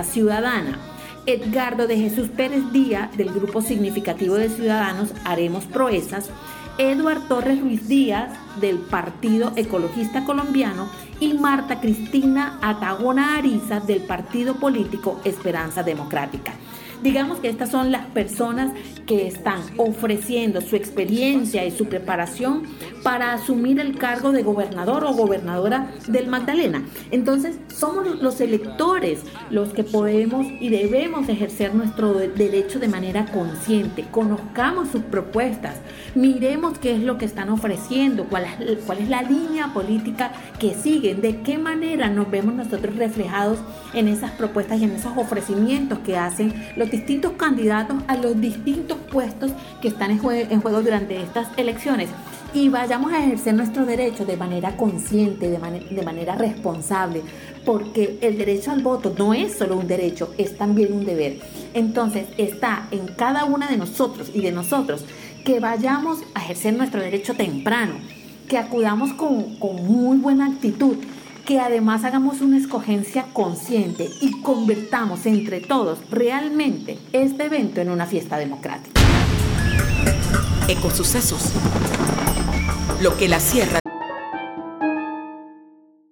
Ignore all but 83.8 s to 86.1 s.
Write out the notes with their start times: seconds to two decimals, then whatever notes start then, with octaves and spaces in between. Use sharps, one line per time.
83.86 E4 A5
84.01 A#5
84.09 C#5
84.17 A5
84.33 E4 G5
84.57 E4
84.81 D#4 G#5
84.96 A5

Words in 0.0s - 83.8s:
Ciudadana. Edgardo de Jesús Pérez Díaz del grupo significativo de ciudadanos Haremos Proezas Eduard Torres Ruiz Díaz del Partido Ecologista Colombiano y Marta Cristina Atagona Ariza del Partido Político Esperanza Democrática. Digamos que estas son las personas que están ofreciendo su experiencia y su preparación para asumir el cargo de gobernador o gobernadora del Magdalena. Entonces, somos los electores los que podemos y debemos ejercer nuestro derecho de manera consciente. Conozcamos sus propuestas, miremos qué es lo que están ofreciendo, cuál es, la línea política que siguen, de qué manera nos vemos nosotros reflejados en esas propuestas y en esos ofrecimientos que hacen los distintos candidatos a los distintos puestos que están en, juego durante estas elecciones y vayamos a ejercer nuestro derecho de manera consciente, de, de, manera responsable, porque el derecho al voto no es solo un derecho, es también un deber. Entonces está en cada una de nosotros y de nosotros que vayamos a ejercer nuestro derecho temprano, que acudamos con, con muy buena actitud, que además hagamos una escogencia consciente y convertamos entre todos realmente este evento en una fiesta democrática. Ecosucesos. Lo que la sierra